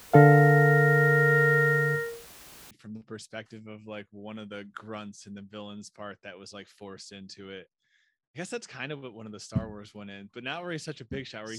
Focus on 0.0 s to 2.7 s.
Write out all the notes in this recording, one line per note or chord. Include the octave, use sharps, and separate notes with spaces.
D3 A4 A#4 F5